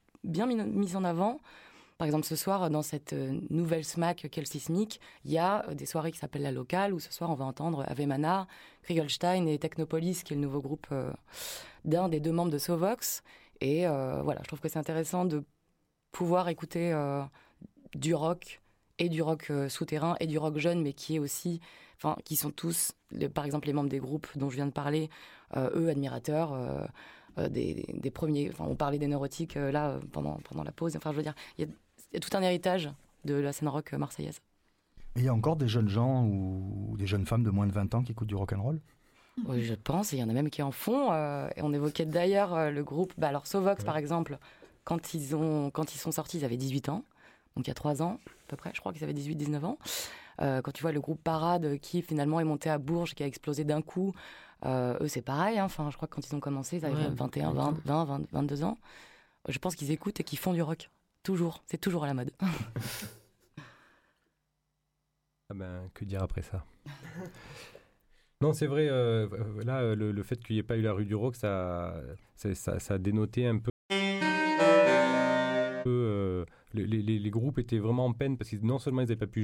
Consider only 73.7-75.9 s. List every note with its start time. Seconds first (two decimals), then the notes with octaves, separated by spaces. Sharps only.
73.90 G3
74.21 F#3 D#4
74.58 E3 D5
74.86 C3
75.12 D#5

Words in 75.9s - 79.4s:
euh, les, groupes étaient vraiment en peine parce que non seulement ils n'avaient pas pu